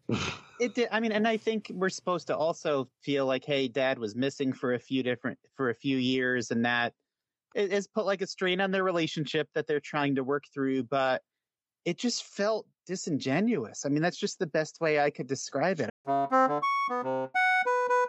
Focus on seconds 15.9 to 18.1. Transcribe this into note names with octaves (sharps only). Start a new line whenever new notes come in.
C#3
C4
D3
C#6
B3
C3
F#5
B4
B4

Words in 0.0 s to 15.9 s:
it did. I mean, and I think we're supposed to also feel like, hey, Dad was missing for a few different for a few years, and that it has put like a strain on their relationship that they're trying to work through. But it just felt disingenuous. I mean, that's just the best way I could describe it.